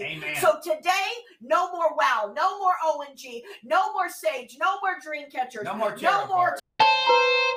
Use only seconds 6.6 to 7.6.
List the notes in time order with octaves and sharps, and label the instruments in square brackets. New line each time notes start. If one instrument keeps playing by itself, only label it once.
[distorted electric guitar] C5 [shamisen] C#5 A5
[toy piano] B4 A#5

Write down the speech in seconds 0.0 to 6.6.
Amen. So today, no more wow, no more OMG, no more sage, no more dream catchers, No more tarot no more cards.